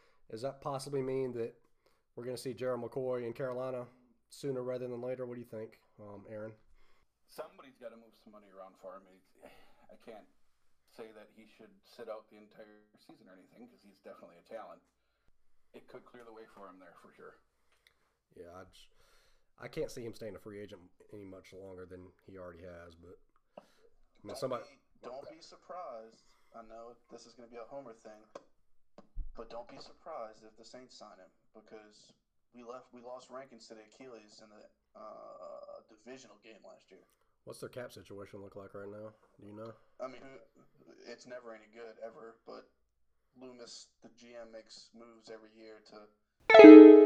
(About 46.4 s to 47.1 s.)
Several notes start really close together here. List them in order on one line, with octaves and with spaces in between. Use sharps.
A4 E5 G#4 D#4